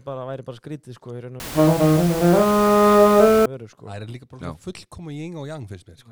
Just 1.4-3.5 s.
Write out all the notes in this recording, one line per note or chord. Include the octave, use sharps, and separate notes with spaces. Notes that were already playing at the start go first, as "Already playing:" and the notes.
D#3
E3
D#3
F3
E3
F3
G3
G#3
A3